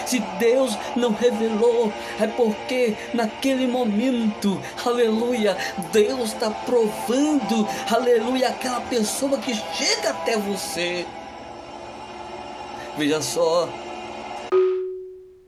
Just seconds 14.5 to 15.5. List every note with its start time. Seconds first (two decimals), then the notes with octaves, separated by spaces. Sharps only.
14.52 F#4